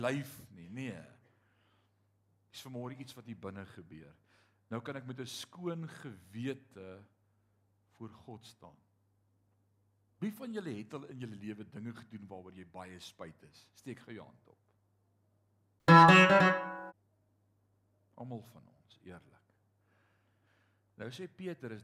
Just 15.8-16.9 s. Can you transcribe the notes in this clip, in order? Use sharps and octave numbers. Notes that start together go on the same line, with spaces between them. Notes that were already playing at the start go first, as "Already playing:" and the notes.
E3
F#3
G3
F#3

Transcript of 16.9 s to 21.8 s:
Almal van ons, eerlik. Nou sê Petrus,